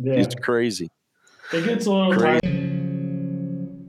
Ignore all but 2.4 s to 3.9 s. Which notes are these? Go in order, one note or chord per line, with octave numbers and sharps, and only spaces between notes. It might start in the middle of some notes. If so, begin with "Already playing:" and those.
C#3 F3 F#3